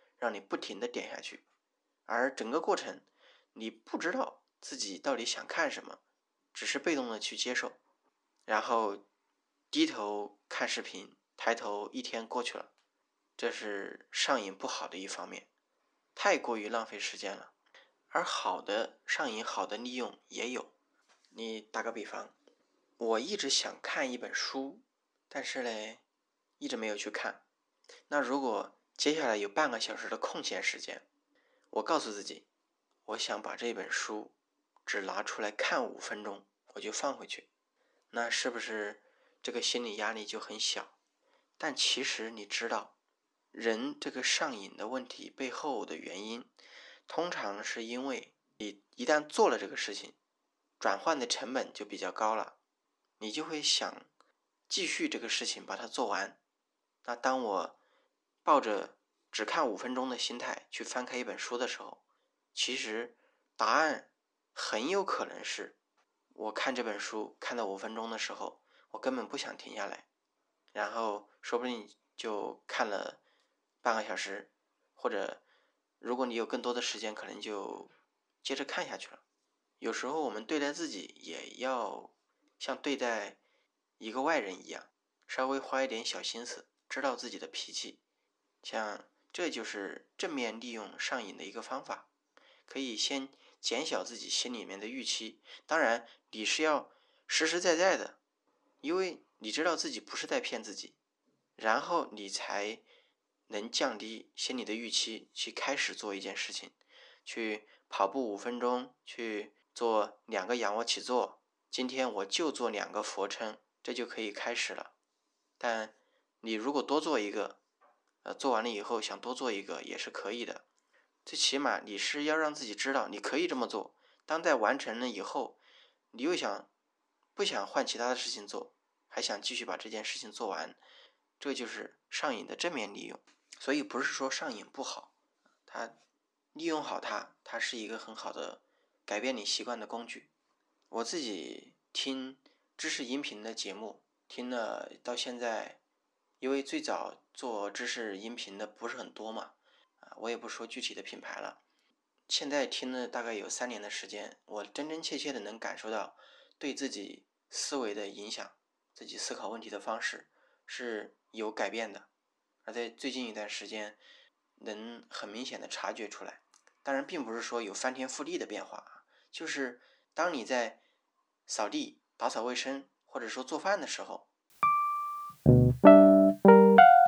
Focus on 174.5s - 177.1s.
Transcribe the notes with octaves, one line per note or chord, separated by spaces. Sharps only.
D6
D2 B2
G3 D4 E5
G3 A#4
F5 F#5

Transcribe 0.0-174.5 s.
让你不停的点下去。而整个过程，你不知道自己到底想看什么，只是被动的去接受，然后低头看视频，抬头一天过去了。这是上瘾不好的一方面，太过于浪费时间了。而好的上瘾、好的利用也有。你打个比方，我一直想看一本书，但是呢，一直没有去看。那如果接下来有半个小时的空闲时间，我告诉自己，我想把这本书只拿出来看五分钟，我就放回去。那是不是这个心理压力就很小？但其实你知道。人这个上瘾的问题背后的原因，通常是因为你一旦做了这个事情，转换的成本就比较高了，你就会想继续这个事情把它做完。那当我抱着只看五分钟的心态去翻开一本书的时候，其实答案很有可能是，我看这本书看到五分钟的时候，我根本不想停下来，然后说不定就看了。半个小时，或者如果你有更多的时间，可能就接着看下去了。有时候我们对待自己也要像对待一个外人一样，稍微花一点小心思，知道自己的脾气。像这就是正面利用上瘾的一个方法，可以先减小自己心里面的预期。当然，你是要实实在在的，因为你知道自己不是在骗自己，然后你才。能降低心理的预期，去开始做一件事情，去跑步五分钟，去做两个仰卧起坐。今天我就做两个俯卧撑，这就可以开始了。但你如果多做一个，呃，做完了以后想多做一个也是可以的。最起码你是要让自己知道你可以这么做。当在完成了以后，你又想不想换其他的事情做，还想继续把这件事情做完。这就是上瘾的正面利用，所以不是说上瘾不好，它利用好它，它是一个很好的改变你习惯的工具。我自己听知识音频的节目，听了到现在，因为最早做知识音频的不是很多嘛，啊，我也不说具体的品牌了。现在听了大概有三年的时间，我真真切切的能感受到对自己思维的影响，自己思考问题的方式是有改变的。而在最近一段时间，能很明显的察觉出来。当然，并不是说有翻天覆地的变化啊，就是当你在扫地、打扫卫生，或者说做饭的时候，